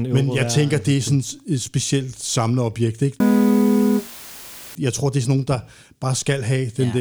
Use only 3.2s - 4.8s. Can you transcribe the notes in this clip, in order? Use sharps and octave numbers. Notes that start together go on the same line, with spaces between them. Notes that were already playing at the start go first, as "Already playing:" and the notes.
Already playing: G#3 B3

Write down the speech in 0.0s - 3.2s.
Men jeg værd. tænker, det er sådan et specielt samleobjekt, ikke?